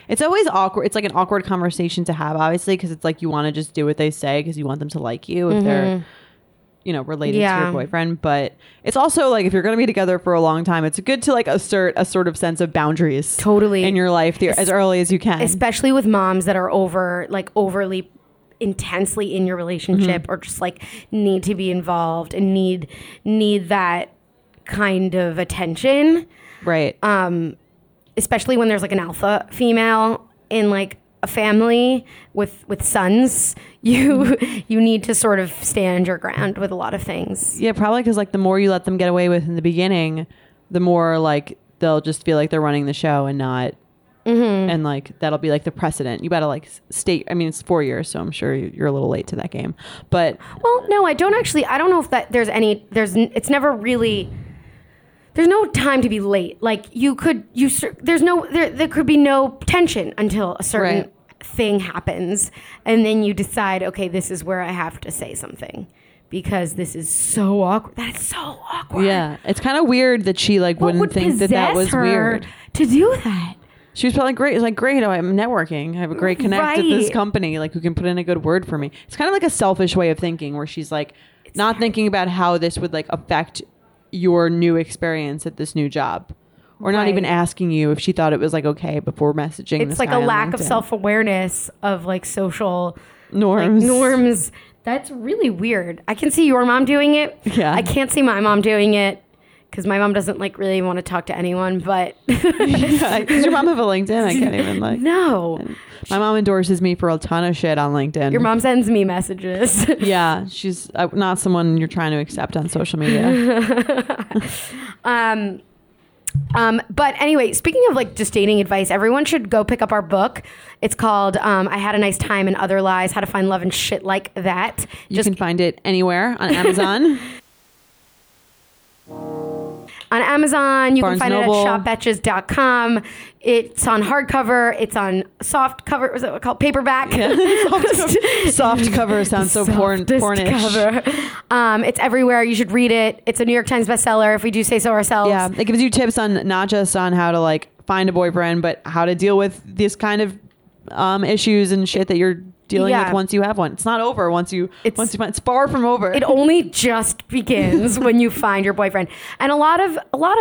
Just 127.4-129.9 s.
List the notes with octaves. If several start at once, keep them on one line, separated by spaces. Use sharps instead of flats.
F#2 A#2 D#3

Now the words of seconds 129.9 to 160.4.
On Amazon. You Barnes can find Noble. it at shopbetches.com. It's on hardcover. It's on soft cover. Was it called paperback? Soft cover sounds so porn pornish. cover. Um, it's everywhere. You should read it. It's a New York Times bestseller. If we do say so ourselves. Yeah, it gives you tips on not just on how to like find a boyfriend, but how to deal with this kind of um, issues and shit that you're dealing Yeah. with once you have one. It's not over once you It's- once you find. It's far from over. it only just begins when you find your boyfriend and a lot of a lot